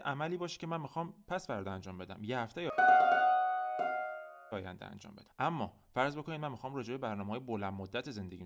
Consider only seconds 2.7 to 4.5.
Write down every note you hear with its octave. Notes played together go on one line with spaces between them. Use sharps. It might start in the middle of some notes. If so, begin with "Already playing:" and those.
Already playing: C#5 D#5
F#5
F5
F5
F#5
F5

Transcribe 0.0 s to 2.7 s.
عملی باشه که من می‌خوام پس فردا انجام بدم یه هفته